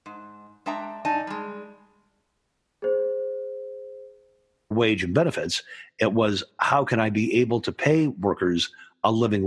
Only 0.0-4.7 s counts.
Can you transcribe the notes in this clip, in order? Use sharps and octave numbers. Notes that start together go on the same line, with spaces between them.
G#2
G#3 D4 E5 G5 A#5
G2 D#4 D5 G#5 A5
G3 G#3
G#4 C5